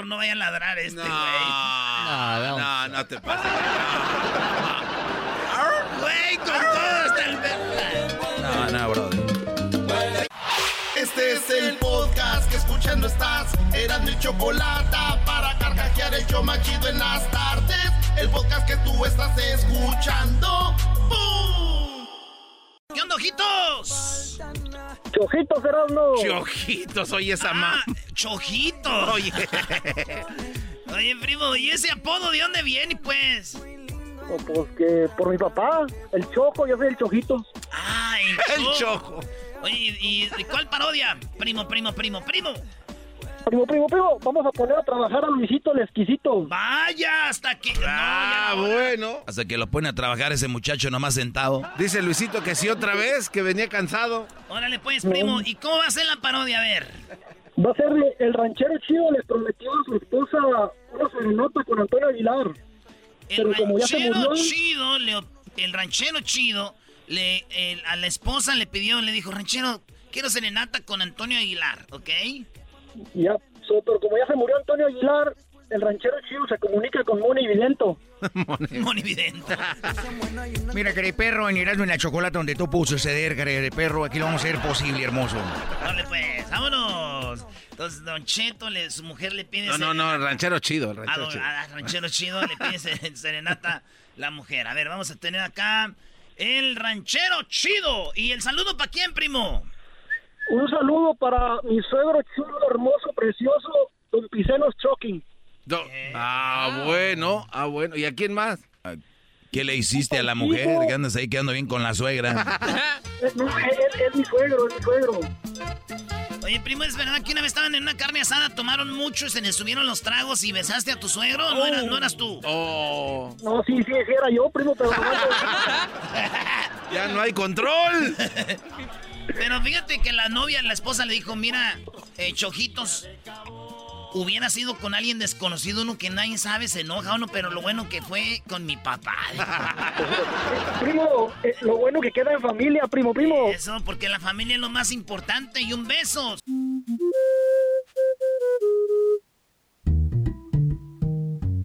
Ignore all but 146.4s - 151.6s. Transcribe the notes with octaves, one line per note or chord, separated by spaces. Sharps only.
C4
A#3
F4
C5
C5
C5
B4
G#4
G#4
D#2
A#2
E4
D3
E4
D#3
F#2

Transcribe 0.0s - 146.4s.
no vaya a ladrar este, güey. No, no, no te pases. Güey, con todo hasta el perro. No, no, brother. Este es el podcast que escuchando estás. Eran mi chocolate para carcajear el yo machido en las tardes. El podcast que tú estás escuchando. ¡Bum! ¿Qué onda, ojitos? Chojitos, Erasmo. Chojitos, oye esa ma. Ah, Chojito. Oye. Oye, primo, ¿y ese apodo de dónde viene, pues? Oh, pues que por mi papá, el Choco, yo soy el Chojito. Ah, el, El Choco. chojo. Oye, ¿y, y cuál parodia? Primo, primo, primo, primo. Primo, primo, primo, vamos a poner a trabajar a Luisito el exquisito. Vaya, hasta que... Ah, no, ya no. bueno. Hasta que lo pone a trabajar ese muchacho nomás sentado. Dice Luisito que sí otra vez, que venía cansado. Órale, pues, primo. ¿Y cómo va a ser la parodia? A ver. Va a ser el ranchero chido, le prometió a su esposa una serenata con Antonio Aguilar. El Pero como ya se ranchero murió- chido, le- el ranchero chido, le, el- a la esposa le pidió, le dijo, ranchero, quiero serenata con Antonio Aguilar, ¿ok? Ya, so, pero como ya se murió Antonio Aguilar, el ranchero chido se comunica con Moni Vilento. Monividente. Mira, perro en Erasmo en la chocolate donde tú pudo suceder, perro. Aquí lo vamos a hacer posible, hermoso. Dale pues, vámonos. Entonces, Don Cheto, le- su mujer le pide... No, no, no, el ranchero chido, el A ranchero don, chido. a ranchero chido le pide se- serenata la mujer. A ver, vamos a tener acá el ranchero chido. ¿Y el saludo para quién, primo? Un saludo para mi suegro chulo, hermoso, precioso, don Picenos Choking. Ah, bueno, ah, bueno. ¿Y a quién más? ¿Qué le hiciste a la mujer? Que andas ahí quedando bien con la suegra. No, es, es- es mi suegro, es mi suegro. Oye, primo, ¿es verdad que una vez estaban en una carne asada, tomaron mucho y se les subieron los tragos y besaste a tu suegro? ¿No, eras, no eras tú? Oh, No, sí, sí, sí era yo, primo, pero ya no hay control. Pero fíjate que la novia, la esposa le dijo, mira, eh, Chojitos, hubiera sido con alguien desconocido, uno que nadie sabe, se enoja uno, pero lo bueno que fue con mi papá. primo, eh, lo bueno que queda en familia, primo, primo. Eso, porque la familia es lo más importante y un beso